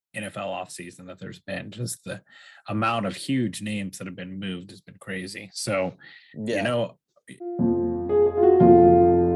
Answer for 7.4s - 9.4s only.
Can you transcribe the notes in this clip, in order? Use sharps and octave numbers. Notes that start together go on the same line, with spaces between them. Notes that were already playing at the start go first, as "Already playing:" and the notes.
Already playing: F4
F2 F3
G#4
G#4
F4
F#4
F1 F2 F3 F4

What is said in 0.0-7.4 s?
NFL offseason that there's been. Just the amount of huge names that have been moved has been crazy. So, yeah. you know,